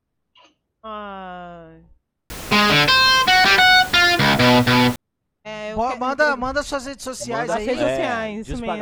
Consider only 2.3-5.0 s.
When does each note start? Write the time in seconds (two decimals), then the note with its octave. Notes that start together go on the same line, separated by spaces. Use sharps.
2.52 G#3
2.70 D3
2.88 C5
3.28 F#4
3.45 G3
3.59 F#5
3.94 F4
4.19 C#2
4.39 B2
4.67 B2